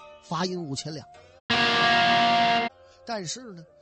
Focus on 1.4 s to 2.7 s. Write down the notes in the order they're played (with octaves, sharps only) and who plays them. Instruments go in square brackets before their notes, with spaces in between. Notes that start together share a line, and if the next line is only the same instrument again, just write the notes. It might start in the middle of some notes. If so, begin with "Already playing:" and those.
[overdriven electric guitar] A#3 F#4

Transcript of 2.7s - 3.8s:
但是呢，